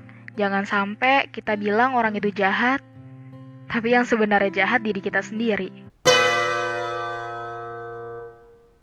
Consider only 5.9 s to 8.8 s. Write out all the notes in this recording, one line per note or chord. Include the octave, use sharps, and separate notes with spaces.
A#2 B4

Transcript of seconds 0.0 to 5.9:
Jangan sampai kita bilang orang itu jahat, tapi yang sebenarnya jahat diri kita sendiri.